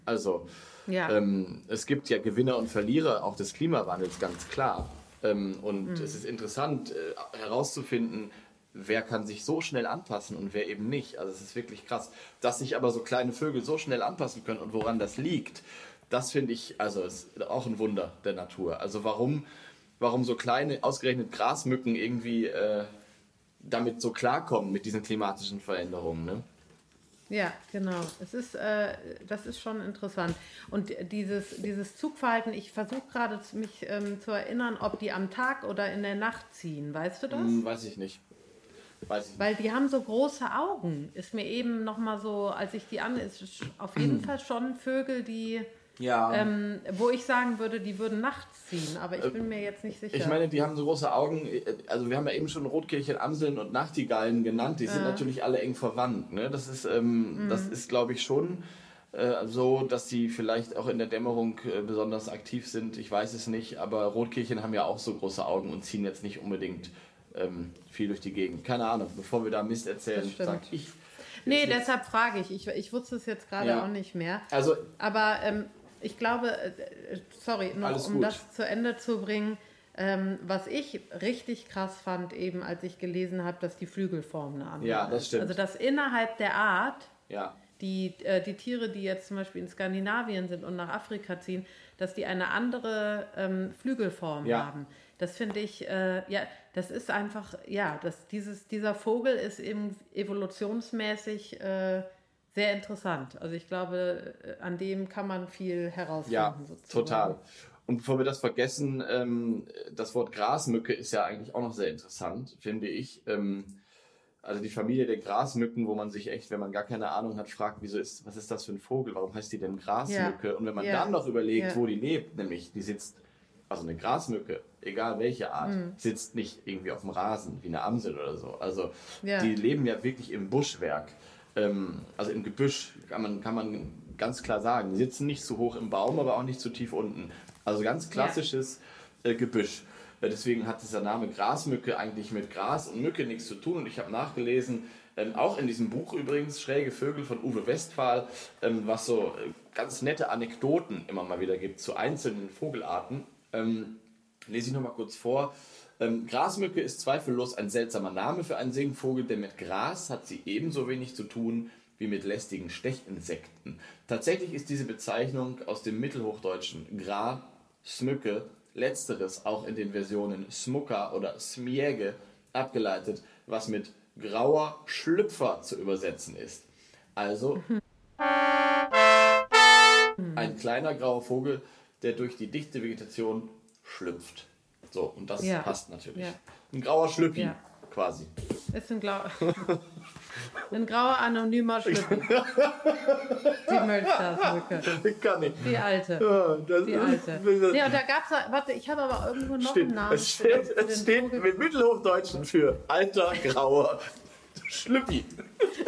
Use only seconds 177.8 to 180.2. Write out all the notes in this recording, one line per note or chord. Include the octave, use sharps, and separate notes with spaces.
C#4 D4 G5
A3 C5 E5
B3 A4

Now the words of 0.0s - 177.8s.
Also Ja. ähm, es gibt ja Gewinner und Verlierer auch des Klimawandels, ganz klar. Ähm, und es ist interessant äh, herauszufinden, wer kann sich so schnell anpassen und wer eben nicht. Also es ist wirklich krass. Dass sich aber so kleine Vögel so schnell anpassen können und woran das liegt, das finde ich, also ist auch ein Wunder der Natur. Also warum, warum so kleine, ausgerechnet Grasmücken irgendwie äh, damit so klarkommen mit diesen klimatischen Veränderungen. Ne? Ja, genau. Es ist, äh, das ist schon interessant. Und dieses, dieses Zugverhalten, ich versuche gerade mich ähm, zu erinnern, ob die am Tag oder in der Nacht ziehen. Weißt du das? Hm, weiß ich nicht. Weiß ich nicht. Weil die haben so große Augen. Ist mir eben noch mal so, als ich die an, ist es auf jeden Fall schon Vögel, die, Ja. ähm, wo ich sagen würde, die würden nachts ziehen. Aber ich bin mir jetzt nicht sicher. Ich meine, die haben so große Augen. Also wir haben ja eben schon Rotkehlchen, Amseln und Nachtigallen genannt. Die sind natürlich alle eng verwandt. Ne? Das ist, ähm, Mhm. das ist, glaube ich, schon äh, so, dass die vielleicht auch in der Dämmerung äh, besonders aktiv sind. Ich weiß es nicht. Aber Rotkehlchen haben ja auch so große Augen und ziehen jetzt nicht unbedingt ähm, viel durch die Gegend. Keine Ahnung. Bevor wir da Mist erzählen, sag ich. nee, deshalb frage ich. ich. Ich wusste es jetzt gerade Ja. auch nicht mehr. Also Aber ähm, ich glaube, äh, sorry, noch um das zu Ende zu bringen, ähm, was ich richtig krass fand, eben als ich gelesen habe, dass die Flügelform eine andere Ja, das ist. stimmt. Also dass innerhalb der Art ja. die, äh, die Tiere, die jetzt zum Beispiel in Skandinavien sind und nach Afrika ziehen, dass die eine andere ähm, Flügelform Ja. haben. Das finde ich, äh, ja, das ist einfach, ja, das, dieses, dieser Vogel ist eben evolutionsmäßig äh, sehr interessant. Also ich glaube, äh, an dem kann man viel herausfinden. Ja, sozusagen. total. Und bevor wir das vergessen, ähm, das Wort Grasmücke ist ja eigentlich auch noch sehr interessant, finde ich. Ähm, also die Familie der Grasmücken, wo man sich echt, wenn man gar keine Ahnung hat, fragt, wieso ist, was ist das für ein Vogel? Warum heißt die denn Grasmücke? Ja. Und wenn man Ja. dann noch überlegt, Ja. wo die lebt, nämlich die sitzt, also eine Grasmücke, egal welche Art, Mhm. sitzt nicht irgendwie auf dem Rasen wie eine Amsel oder so. Also die leben ja wirklich im Buschwerk. Ähm, also im Gebüsch kann man, kann man ganz klar sagen. Die sitzen nicht zu hoch im Baum, aber auch nicht zu tief unten. Also ganz klassisches äh, Gebüsch. Äh, Deswegen hat dieser Name Grasmücke eigentlich mit Gras und Mücke nichts zu tun. Und ich habe nachgelesen, ähm, auch in diesem Buch übrigens, Schräge Vögel von Uwe Westphal, ähm, was so äh, ganz nette Anekdoten immer mal wieder gibt zu einzelnen Vogelarten. Ähm, lese ich nochmal kurz vor. Ähm, Grasmücke ist zweifellos ein seltsamer Name für einen Singvogel, denn mit Gras hat sie ebenso wenig zu tun wie mit lästigen Stechinsekten. Tatsächlich ist diese Bezeichnung aus dem Mittelhochdeutschen Gra, Smücke, letzteres auch in den Versionen Smucker oder Smiege abgeleitet, was mit grauer Schlüpfer zu übersetzen ist. Also